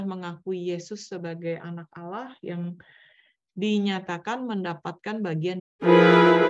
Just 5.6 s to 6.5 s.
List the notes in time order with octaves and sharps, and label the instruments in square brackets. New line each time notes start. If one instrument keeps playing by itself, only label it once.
[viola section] F3 E4 G#4 A#4 B4